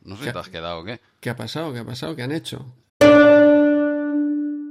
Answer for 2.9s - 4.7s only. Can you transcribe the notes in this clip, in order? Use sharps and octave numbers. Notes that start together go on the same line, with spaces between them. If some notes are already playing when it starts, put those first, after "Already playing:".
D4 D5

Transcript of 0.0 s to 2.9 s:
No sé si te has quedado o qué. ¿Qué ha pasado? ¿Qué ha pasado? ¿Qué han hecho?